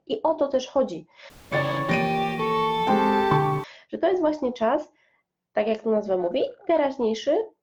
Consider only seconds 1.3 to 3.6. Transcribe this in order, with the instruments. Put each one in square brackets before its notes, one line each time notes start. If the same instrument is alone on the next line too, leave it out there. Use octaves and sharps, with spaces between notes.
[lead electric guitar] C#3 E3 [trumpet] C#5 [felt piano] D5 A6 C#7
[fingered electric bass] E3 F3 A#3 [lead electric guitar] G4 [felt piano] A#6 D7 D#7
[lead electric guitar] A4 [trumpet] C#6
[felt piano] G#3 C4 G5 [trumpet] G4
[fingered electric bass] B2 D3 [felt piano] C#6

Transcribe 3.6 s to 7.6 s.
że to jest właśnie czas, tak jak to nazwa mówi, teraźniejszy,